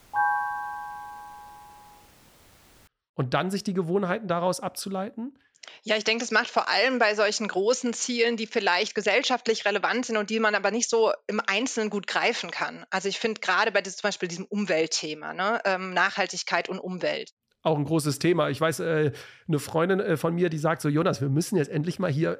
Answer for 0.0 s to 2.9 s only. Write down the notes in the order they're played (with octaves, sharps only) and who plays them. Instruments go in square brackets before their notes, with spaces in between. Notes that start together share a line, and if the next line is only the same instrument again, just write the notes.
[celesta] G#5 B5 C#6 G6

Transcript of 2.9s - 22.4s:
Und dann sich die Gewohnheiten daraus abzuleiten? Ja, ich denke, das macht vor allem bei solchen großen Zielen, die vielleicht gesellschaftlich relevant sind und die man aber nicht so im Einzelnen gut greifen kann. Also ich finde gerade bei diesem, zum Beispiel diesem Umweltthema, ne, ähm, Nachhaltigkeit und Umwelt auch ein großes Thema. Ich weiß, äh, eine Freundin äh, von mir, die sagt so, Jonas, wir müssen jetzt endlich mal hier